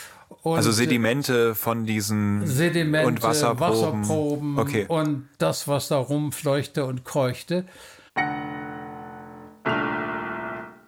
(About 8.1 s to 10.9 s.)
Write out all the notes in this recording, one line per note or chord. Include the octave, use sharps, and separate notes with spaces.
F1 D3 F#5 A#6 C#7
D#1 C2 A3 D4 F6 F7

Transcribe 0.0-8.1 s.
Und also Sedimente von diesen Sedimente, und Wasserproben. Wasserproben okay. und das, was da rumfleuchte und keuchte.